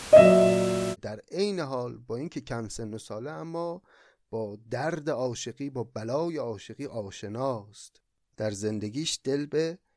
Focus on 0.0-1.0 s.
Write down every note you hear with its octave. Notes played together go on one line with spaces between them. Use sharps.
D#5
A#2 F#3 E5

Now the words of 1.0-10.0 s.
در عین حال با اینکه کم سن و ساله اما با درد عاشقی با بلای عاشقی آشناست. در زندگیش دل به